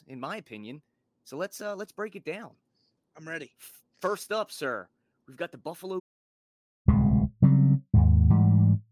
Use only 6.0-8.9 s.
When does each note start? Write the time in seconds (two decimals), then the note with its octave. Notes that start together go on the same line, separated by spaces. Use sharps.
6.88 D1 C2 B2 G#3
7.42 C#3 F#3 G3 C4
7.94 D#2 G#2
8.30 G#2 E3 G3